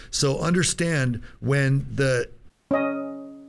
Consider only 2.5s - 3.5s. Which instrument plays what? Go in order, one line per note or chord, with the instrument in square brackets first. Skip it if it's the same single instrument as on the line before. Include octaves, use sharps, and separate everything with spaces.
[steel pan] C#4 D#5